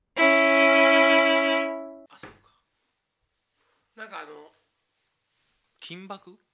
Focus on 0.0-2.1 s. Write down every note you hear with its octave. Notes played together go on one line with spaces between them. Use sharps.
C#4 E4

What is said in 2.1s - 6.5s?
あそうか。なんかあの、金箔？